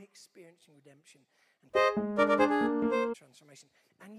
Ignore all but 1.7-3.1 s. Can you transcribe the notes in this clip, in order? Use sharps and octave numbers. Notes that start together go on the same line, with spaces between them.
G#4 C5 D#5
G#3
D4 A#4 D5
A#4 D5
D4 G#4 C5
G#4
A#3
A#3
C5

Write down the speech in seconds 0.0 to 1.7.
experiencing redemption and